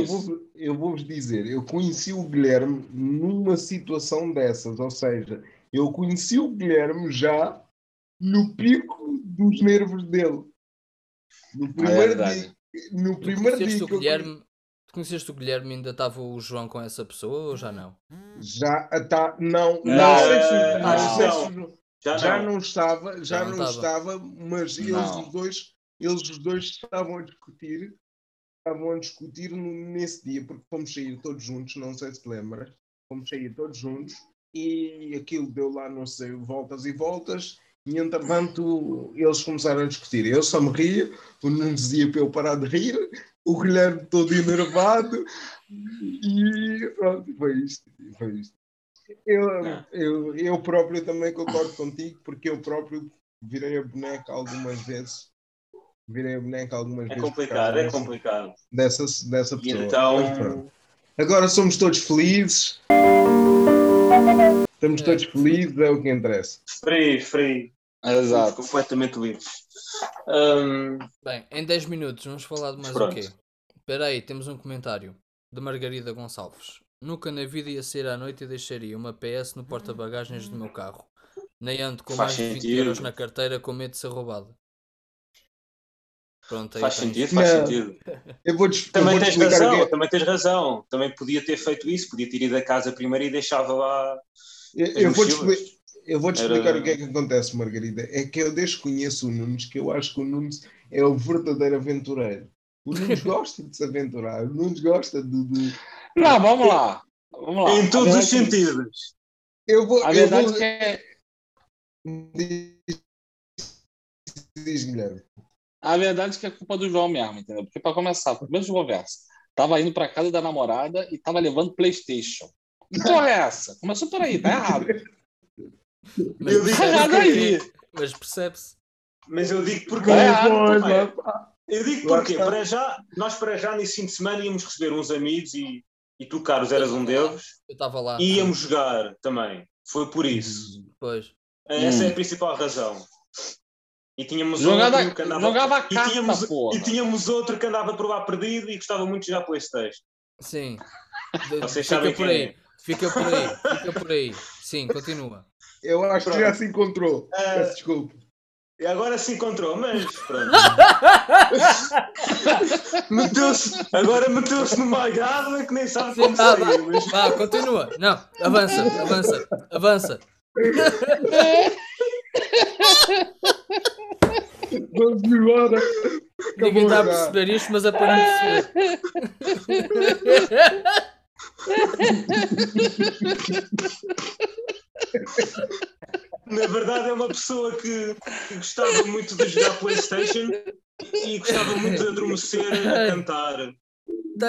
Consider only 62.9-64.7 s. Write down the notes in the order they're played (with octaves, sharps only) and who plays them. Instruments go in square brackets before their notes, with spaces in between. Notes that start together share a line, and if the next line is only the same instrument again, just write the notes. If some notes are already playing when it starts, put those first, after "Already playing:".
Already playing: [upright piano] G3 A#3 D4 [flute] F5
[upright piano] G3
A#3
G3
D4
G3
[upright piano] A#3 [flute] F#5
[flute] F5
[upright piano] G3
[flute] F5
E5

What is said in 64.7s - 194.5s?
estamos É. todos felizes, é o que interessa. free, free. Exato. Completamente livres. Hum, Bem, em 10 minutos vamos falar de mais Pronto. o quê? Espera aí, temos um comentário de Margarida Gonçalves. Nunca na vida ia sair à noite e deixaria uma PS no porta-bagagens do meu carro. Nem ando com Faz mais de 20 sentido. euros na carteira com medo de ser roubado. Pronto, aí faz tens. sentido, faz Não. sentido. Eu vou-te eu Também tens razão, também tens razão. Também podia ter feito isso, podia ter ido a casa primeiro e deixava lá. Eu, as eu vou-te mochilas. eu vou-te Era- explicar o que é que acontece, Margarida. É que eu desde que conheço o Nunes, que eu acho que o Nunes é o verdadeiro aventureiro. O Nunes gosta de se aventurar, o Nunes gosta de. de- Não, vamos lá. Vamos lá. Em todos os verdade- sentidos. Eu vou. A eu verdade vou... é que Diz, diz, Guilherme. a verdade é que é culpa do João mesmo, entendeu? Porque para começar, começo de conversa, tava indo para casa da namorada e tava levando PlayStation. Que porra é essa? Começou por aí, tá errado. Mas Tá errado aí. Mas percebe-se. Mas eu digo porque. Tá errado, Eu digo porque, está. para já, nós para já nesse fim de semana íamos receber uns amigos e, e tu, Carlos, eras um deles. Eu estava lá. E íamos jogar também. Foi por isso. Pois. Essa Hum. é a principal razão. E tínhamos Jogava, outro que andava. jogava E carta, tínhamos, porra. e tínhamos outro que andava por lá perdido e gostava muito de jogar Playstation. Sim. Vocês fica sabem por quem aí. é. Fica por aí. Fica por aí. Sim, continua. Eu acho que Pronto. já se encontrou. Ah. Peço desculpa. E agora se encontrou, mas pronto. meteu-se, agora meteu-se numa agarra que nem sabe como vá, sair. Mas... Vá, continua. Não, avança, avança, avança. Vamos embora. Ninguém está a perceber isto, mas é para não perceber. Na verdade é uma pessoa que, que gostava muito de jogar Playstation e gostava muito de adormecer a cantar. Está